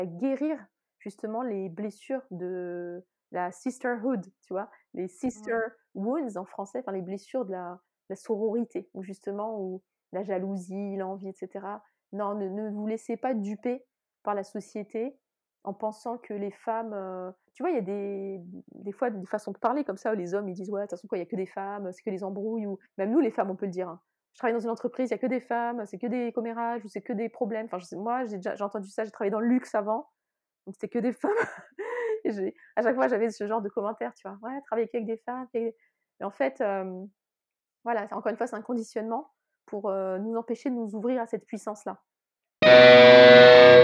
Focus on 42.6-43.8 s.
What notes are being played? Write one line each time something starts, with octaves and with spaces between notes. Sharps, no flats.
B4 D#5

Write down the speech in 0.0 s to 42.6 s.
guérir justement les blessures de la sisterhood, tu vois, les sister wounds en français, enfin les blessures de la, la sororité, ou justement, ou la jalousie, l'envie, etc. Non, ne, ne, vous laissez pas duper par la société en pensant que les femmes, euh, tu vois, il y a des, des fois des façons de parler comme ça où les hommes ils disent ouais, de toute façon il y a que des femmes, c'est que des embrouilles ou même nous les femmes on peut le dire. Hein. Je travaille dans une entreprise, il y a que des femmes, c'est que des commérages ou c'est que des problèmes. Enfin, je sais, moi j'ai déjà j'ai entendu ça, j'ai travaillé dans le luxe avant, donc c'était que des femmes. à chaque fois j'avais ce genre de commentaires, tu vois, ouais, travailler avec des femmes. Mais en fait, euh, voilà, encore une fois c'est un conditionnement pour euh, nous empêcher de nous ouvrir à cette puissance là.